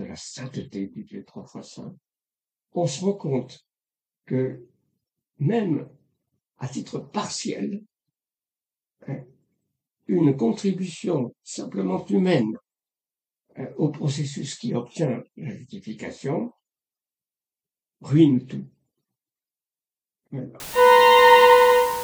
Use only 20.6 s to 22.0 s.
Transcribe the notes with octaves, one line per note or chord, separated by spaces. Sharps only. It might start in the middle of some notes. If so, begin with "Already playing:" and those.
B4 A#5 C6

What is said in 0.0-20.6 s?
la sainteté du Dieu trois fois saint, on se rend compte que même à titre partiel, hein, une contribution simplement humaine euh, au processus qui obtient la justification ruine tout, euh,